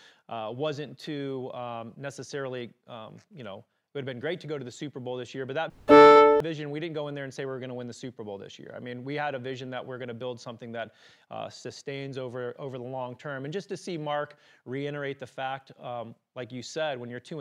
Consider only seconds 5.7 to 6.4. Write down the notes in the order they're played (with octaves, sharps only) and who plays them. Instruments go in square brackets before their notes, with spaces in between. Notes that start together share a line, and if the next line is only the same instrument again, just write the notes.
[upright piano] D4 [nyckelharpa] A4